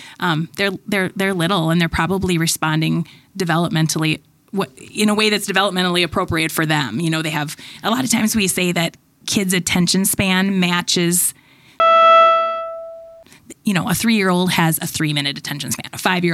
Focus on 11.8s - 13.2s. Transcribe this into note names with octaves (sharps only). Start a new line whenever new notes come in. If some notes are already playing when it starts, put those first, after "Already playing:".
Already playing: E5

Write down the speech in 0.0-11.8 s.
Um, they're they're they're little and they're probably responding developmentally in a way that's developmentally appropriate for them. You know, they have a lot of times we say that kids' attention span matches